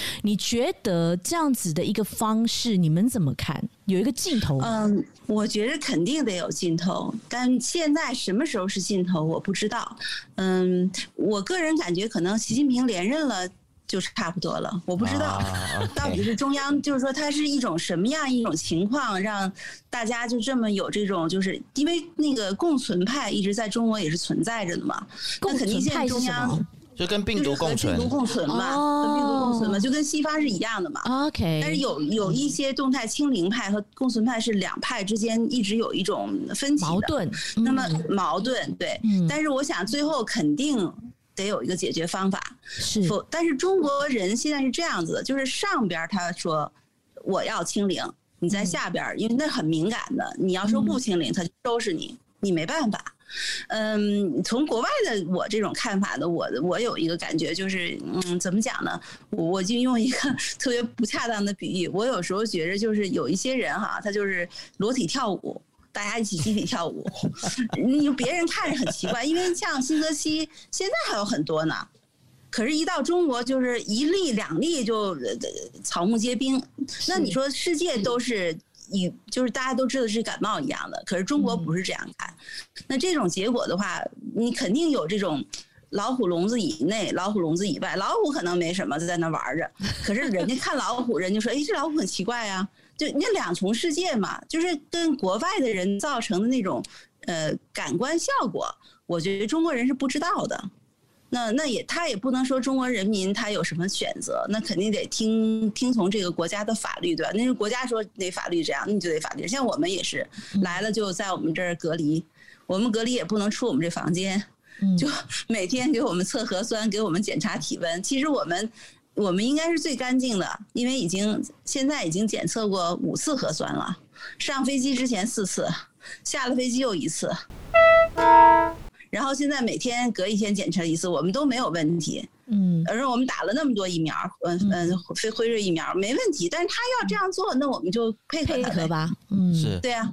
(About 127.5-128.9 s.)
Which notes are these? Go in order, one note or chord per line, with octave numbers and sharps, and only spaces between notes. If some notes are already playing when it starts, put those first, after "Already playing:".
E5
D#4 E4 A4 A#4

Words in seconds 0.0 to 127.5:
你觉得这样子的一个方式，你们怎么看？有一个尽头？嗯，我觉得肯定得有尽头，但现在什么时候是尽头，我不知道。嗯，我个人感觉，可能习近平连任了。就差不多了。我不知道、到底是中央，就是说它是一种什么样一种情况，让大家就这么有这种，就是因为那个共存派一直在中国也是存在着的嘛。那肯定现在中央。就跟病毒共存，病毒共存嘛，哦、跟病毒共存嘛，就跟西方是一样的嘛。OK，但是有有一些动态清零派和共存派是两派之间一直有一种分歧矛盾。那么矛盾对、嗯，但是我想最后肯定得有一个解决方法。是，但是中国人现在是这样子的，就是上边他说我要清零，你在下边，因为那很敏感的，你要说不清零，他就收拾你，你没办法。嗯，从国外的我这种看法的，我我有一个感觉就是，嗯，怎么讲呢？我我就用一个特别不恰当的比喻，我有时候觉着就是有一些人哈，他就是裸体跳舞，大家一起集体跳舞，你别人看着很奇怪，因为像新泽西现在还有很多呢，可是，一到中国就是一例两例就草木皆兵，那你说世界都是。以就是大家都知道是感冒一样的，可是中国不是这样看。嗯、那这种结果的话，你肯定有这种老虎笼子以内，老虎笼子以外。老虎可能没什么，就在那玩着。可是人家看老虎，人家说：“哎，这老虎很奇怪啊。”就那两重世界嘛，就是跟国外的人造成的那种呃感官效果，我觉得中国人是不知道的。那那也他也不能说中国人民他有什么选择，那肯定得听听从这个国家的法律，对吧？那是国家说那法律这样，那你就得法律。像我们也是来了就在我们这儿隔离，我们隔离也不能出我们这房间，就每天给我们测核酸，给我们检查体温。其实我们我们应该是最干净的，因为已经现在已经检测过五次核酸了，上飞机之前四次，下了飞机又一次，